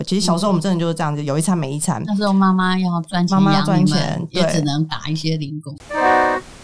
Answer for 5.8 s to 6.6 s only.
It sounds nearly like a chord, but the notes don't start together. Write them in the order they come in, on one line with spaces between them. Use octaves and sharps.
D5 D#4 C5 B3 F#4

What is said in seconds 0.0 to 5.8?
其实小时候我们真的就是这样子，有一餐没一餐。那时候妈妈要赚钱，妈妈要赚钱，也只能打一些零工。